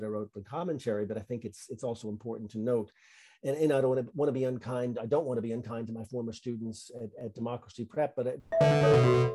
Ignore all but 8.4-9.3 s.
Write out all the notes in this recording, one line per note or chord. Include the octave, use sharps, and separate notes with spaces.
E5
D3 B4 D5
A4 C#5
B2
F#4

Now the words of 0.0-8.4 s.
I wrote the commentary, but I think it's it's also important to note. And, and I don't want to, want to be unkind. I don't want to be unkind to my former students at, at Democracy Prep, but